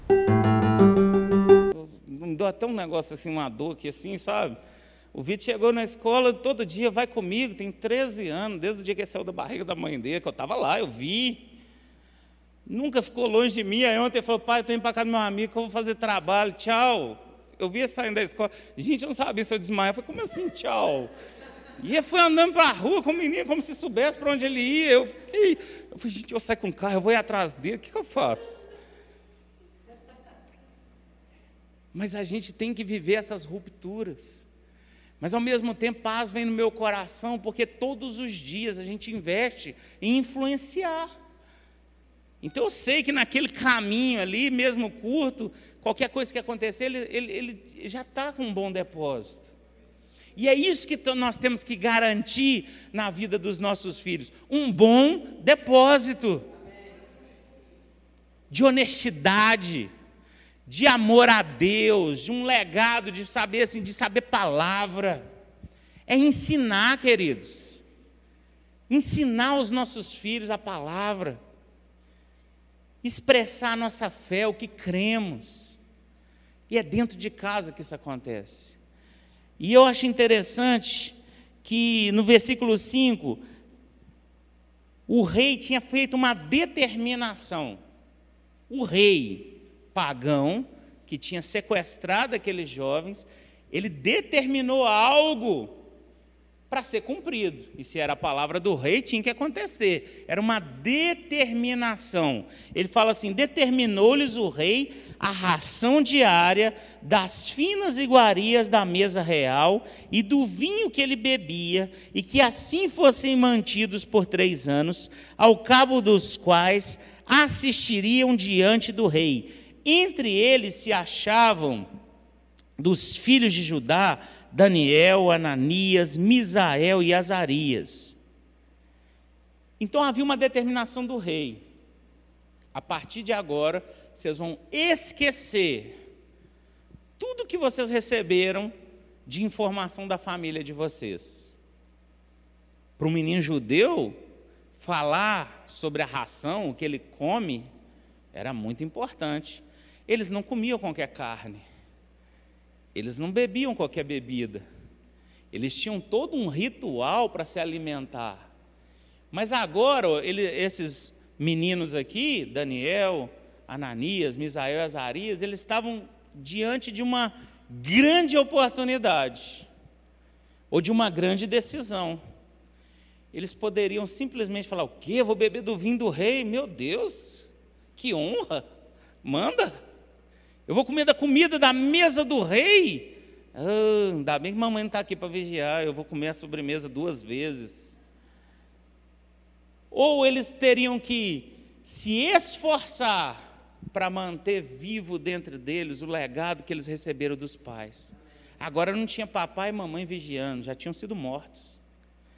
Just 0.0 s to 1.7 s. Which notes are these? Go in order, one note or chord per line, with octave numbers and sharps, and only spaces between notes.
G4
A2
A2
A2
G3
G3
G4
G3
G4